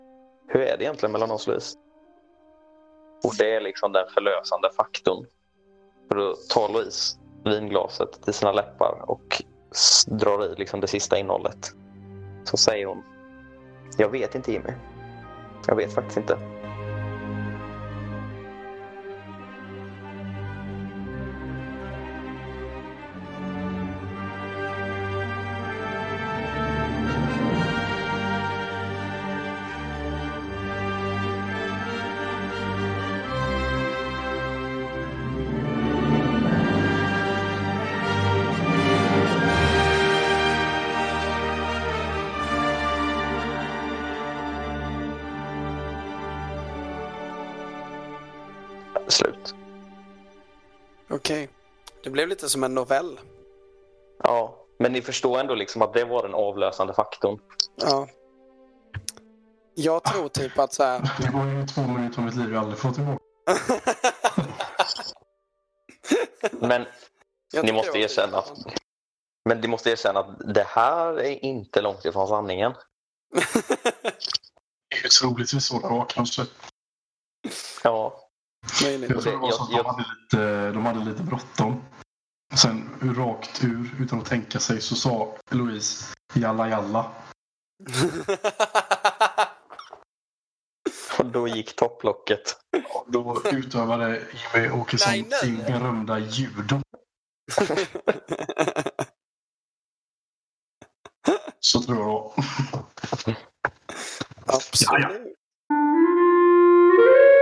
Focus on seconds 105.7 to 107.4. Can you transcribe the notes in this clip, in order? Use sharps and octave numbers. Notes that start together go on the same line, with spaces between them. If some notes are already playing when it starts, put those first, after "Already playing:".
Already playing: D4
E4
F4
F4
F#4
A#4
C5
C#5